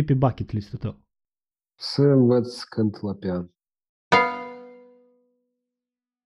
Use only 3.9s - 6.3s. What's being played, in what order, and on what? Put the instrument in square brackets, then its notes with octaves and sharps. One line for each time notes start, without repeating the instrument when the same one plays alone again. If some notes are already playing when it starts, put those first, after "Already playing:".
[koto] B3 F5